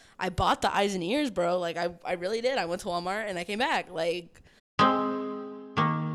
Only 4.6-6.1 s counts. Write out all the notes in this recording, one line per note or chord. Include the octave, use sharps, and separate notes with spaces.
G#3 C4
D#3 A#3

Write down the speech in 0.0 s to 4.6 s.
i bought the eyes and ears bro. Like i, I really did. I went to walmart and i came back like